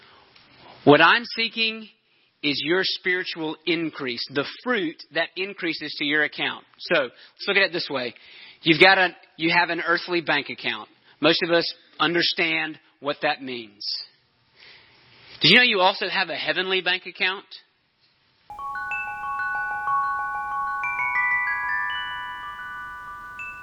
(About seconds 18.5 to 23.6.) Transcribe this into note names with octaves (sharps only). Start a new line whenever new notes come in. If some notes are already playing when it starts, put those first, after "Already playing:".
Already playing: G#5
C#6
F#6
G#5 E7
G#5
C#6
F#6
G#5
G#5
C#6
F#6
G#5
G#5
C#6
F#6
B5 D7
B5 C#7
D6 B6
F#6 B6
B5 G#6
B5
A6
D6
F#7
F#6
B5
B5
D6
F#6
B5
B5
D6
F#6
F#6 E7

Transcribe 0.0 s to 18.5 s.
What I'm seeking is your spiritual increase, the fruit that increases to your account. So let's look at it this way. You've got a, you have an earthly bank account. Most of us understand what that means. Did you know you also have a heavenly bank account?